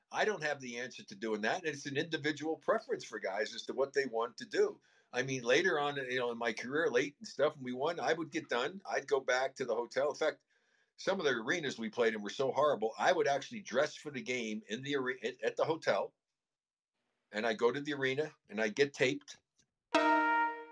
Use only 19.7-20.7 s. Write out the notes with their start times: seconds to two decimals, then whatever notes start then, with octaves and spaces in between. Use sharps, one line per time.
19.95 D#4 A#4 E5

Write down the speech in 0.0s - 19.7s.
I don't have the answer to doing that. And it's an individual preference for guys as to what they want to do. I mean, later on, you know, in my career, late and stuff, when we won, I would get done. I'd go back to the hotel. In fact, some of the arenas we played in were so horrible. I would actually dress for the game in the arena at the hotel and I go to the arena and I get taped